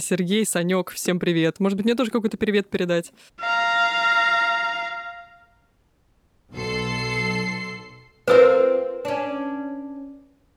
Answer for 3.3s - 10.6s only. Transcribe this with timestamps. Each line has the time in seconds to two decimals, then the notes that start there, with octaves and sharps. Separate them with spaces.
3.40 F5 A#5
6.53 B1 A4 C6 C7
8.28 C4 F4 A#4 B4 E6
9.05 C#4 D4